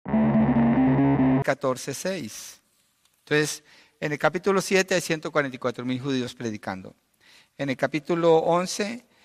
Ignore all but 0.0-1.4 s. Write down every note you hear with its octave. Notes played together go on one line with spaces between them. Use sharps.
C#2
A3
C#3
C#2 A3
B3
C#3 A#3
C#2
C4
C#3
C#4
C#2
C#3 C4